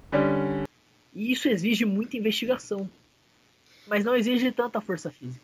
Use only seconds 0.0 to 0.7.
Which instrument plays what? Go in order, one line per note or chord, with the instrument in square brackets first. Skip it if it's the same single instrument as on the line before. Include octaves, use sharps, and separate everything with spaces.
[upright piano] D3 G3 C#4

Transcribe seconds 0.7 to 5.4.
E isso exige muita investigação. Mas não exige tanta força física.